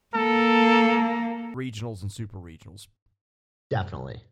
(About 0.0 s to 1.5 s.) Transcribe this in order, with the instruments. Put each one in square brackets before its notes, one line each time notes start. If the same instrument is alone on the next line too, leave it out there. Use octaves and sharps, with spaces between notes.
[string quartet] A#3 [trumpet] A4